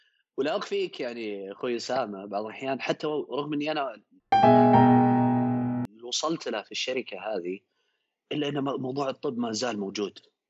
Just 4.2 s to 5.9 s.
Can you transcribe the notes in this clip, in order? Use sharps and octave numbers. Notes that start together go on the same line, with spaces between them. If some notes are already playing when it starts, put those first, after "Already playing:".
G5
B2 G#3 E5 G#5
B2 G#3 G5 A#5